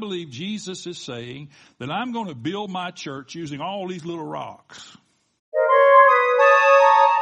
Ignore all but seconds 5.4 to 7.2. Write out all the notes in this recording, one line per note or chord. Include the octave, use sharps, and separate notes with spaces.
A#4 C5 D#5
C#5 C6
B4 D#6
C#5 A5 D#6
A5 A#5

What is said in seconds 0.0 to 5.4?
believe Jesus is saying that I'm going to build my church using all these little rocks,